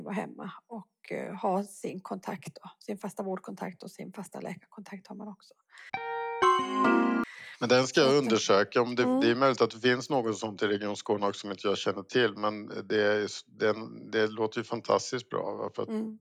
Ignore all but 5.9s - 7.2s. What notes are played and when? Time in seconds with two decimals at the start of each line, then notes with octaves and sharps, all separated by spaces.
5.94 A#4 G5
6.42 F#4 G5 C6 C#6 E6
6.59 G#3 C4
6.84 A#3 E4